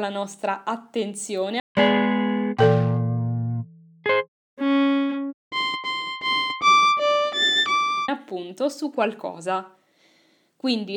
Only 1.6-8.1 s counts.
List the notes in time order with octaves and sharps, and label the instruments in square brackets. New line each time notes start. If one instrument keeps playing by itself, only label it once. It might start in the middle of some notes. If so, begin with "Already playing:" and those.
[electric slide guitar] G#3 B3 G#4 [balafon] D5
[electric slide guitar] A#2 [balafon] E3 A4 G5
[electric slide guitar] G#4 C5
[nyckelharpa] C#4
[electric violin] C6
C6
C6
D6
D5
A6
D6